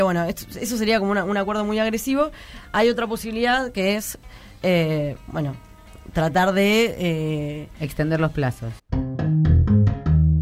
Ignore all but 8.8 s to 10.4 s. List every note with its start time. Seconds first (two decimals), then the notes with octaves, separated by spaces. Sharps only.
8.92 C3
9.19 D#3
9.45 E1
9.67 G#2
9.87 C#3
10.06 D#2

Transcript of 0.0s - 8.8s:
Bueno, esto- eso sería como una- un acuerdo muy agresivo. Hay otra posibilidad que es, eh, bueno, tratar de... eh, Extender los plazos.